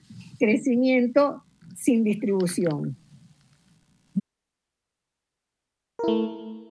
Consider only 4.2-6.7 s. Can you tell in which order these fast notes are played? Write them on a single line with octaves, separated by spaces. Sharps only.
A#4 E4 A3